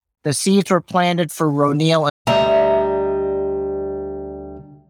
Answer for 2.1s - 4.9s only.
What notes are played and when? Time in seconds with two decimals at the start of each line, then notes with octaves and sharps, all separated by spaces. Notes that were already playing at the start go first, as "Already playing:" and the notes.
2.27 D2 G3 D#5 E5 A#5